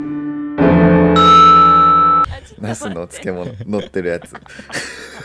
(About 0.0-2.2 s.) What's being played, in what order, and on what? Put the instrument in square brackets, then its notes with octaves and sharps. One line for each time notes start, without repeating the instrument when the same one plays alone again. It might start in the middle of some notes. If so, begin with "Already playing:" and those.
Already playing: [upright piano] D3 D4
E2 D3 F3 A3
[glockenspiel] E6